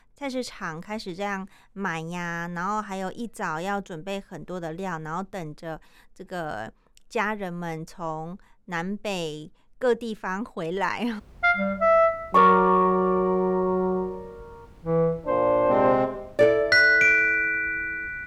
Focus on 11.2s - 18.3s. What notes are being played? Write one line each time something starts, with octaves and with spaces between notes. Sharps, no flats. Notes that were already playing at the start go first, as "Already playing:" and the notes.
F5
G3
E5
F#3 A#4 D5 C#6
E3
A#2 D4 C5
C3 G#3 C4
E4 A4 D5
F#6 B6
D7